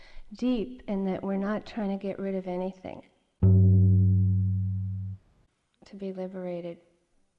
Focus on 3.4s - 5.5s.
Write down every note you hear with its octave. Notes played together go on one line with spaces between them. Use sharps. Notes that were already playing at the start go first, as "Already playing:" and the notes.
G2 F#3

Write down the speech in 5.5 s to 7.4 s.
to be liberated.